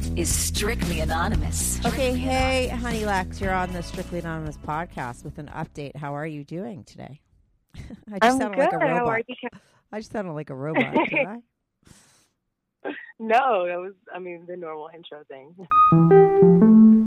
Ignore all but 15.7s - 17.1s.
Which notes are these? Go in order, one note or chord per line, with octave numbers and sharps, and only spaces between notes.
D#6
E3
G4
F3
A3